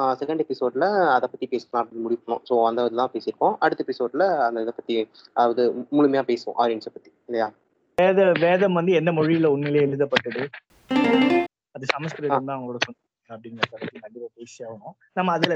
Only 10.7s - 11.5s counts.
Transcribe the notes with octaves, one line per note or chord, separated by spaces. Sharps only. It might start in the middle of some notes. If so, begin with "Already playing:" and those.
C4
D4
A#3
C4
D4
F4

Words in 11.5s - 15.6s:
அது சமஸ்கிருதம் தான் அவங்களோட சொந்த அப்படிங்கிறத பத்தி கண்டிப்பா பேசி ஆகணும். நம்ம அதுல